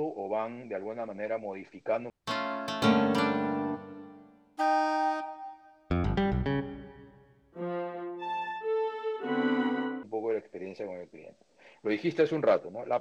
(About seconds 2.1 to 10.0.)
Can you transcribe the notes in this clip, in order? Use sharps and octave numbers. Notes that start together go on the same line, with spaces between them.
A3 C#4 F4
A3
G2 D3 A3 A#3 C#4
G3 D4
D#4 G5
F2
G1
G3
B1
C#3
F3
A5
A4
D3 B3 C4 F#4 F#5 B5